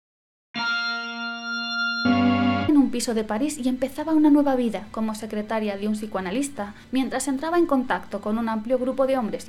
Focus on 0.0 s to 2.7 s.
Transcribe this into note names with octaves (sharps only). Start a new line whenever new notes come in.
A#3 A#5 F6
G2 B3 C#4 F5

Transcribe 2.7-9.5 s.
en un piso de París y empezaba una nueva vida como secretaria de un psicoanalista, mientras entraba en contacto con un amplio grupo de hombres